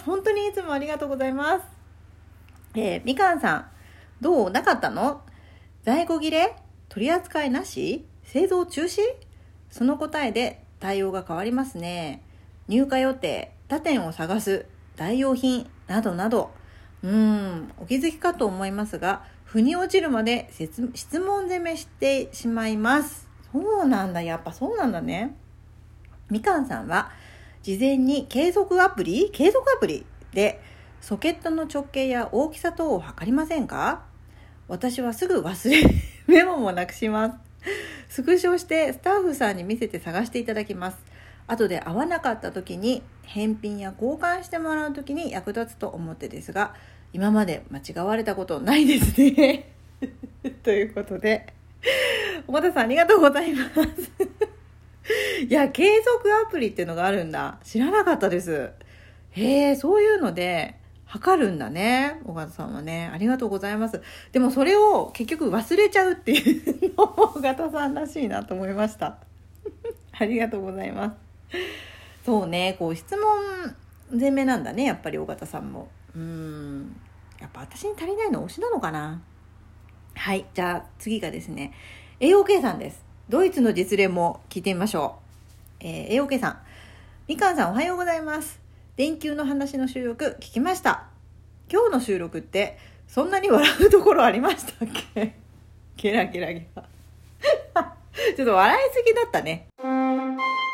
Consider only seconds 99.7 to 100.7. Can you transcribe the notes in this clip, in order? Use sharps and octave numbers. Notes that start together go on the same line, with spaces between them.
C4
C6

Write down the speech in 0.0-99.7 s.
本当にいつもありがとうございます。えー、みかんさん、どう？なかったの？在庫切れ？取り扱いなし？製造中止？その答えで対応が変わりますね。入荷予定、他店を探す、代用品、などなど。うん、お気づきかと思いますが、腑に落ちるまで質問攻めしてしまいます。そうなんだ、やっぱそうなんだね。みかんさんは、事前に継続アプリ？継続アプリで、ソケットの直径や大きさ等を測りませんか？私はすぐ忘れ、メモもなくします。スクショしてスタッフさんに見せて探していただきます。後で合わなかった時に返品や交換してもらう時に役立つと思ってですが、今まで間違われたことないですね。ということで、岡田さんありがとうございます。いや、継続アプリっていうのがあるんだ。知らなかったです。へえ、そういうので、測るんだね。尾形さんはね。ありがとうございます。でもそれを結局忘れちゃうっていうのも尾形さんらしいなと思いました。ありがとうございます。そうね、こう質問全めなんだね、やっぱり尾形さんも。うん。やっぱ私に足りないの推しなのかな？はい。じゃあ次がですね、AOK さんです。ドイツの実例も聞いてみましょう。えー、AOK さん。みかんさんおはようございます。電球の話の収録聞きました。今日の収録ってそんなに笑うところありましたっけ？ゲラゲラゲラ。ちょっと笑いすぎだったね。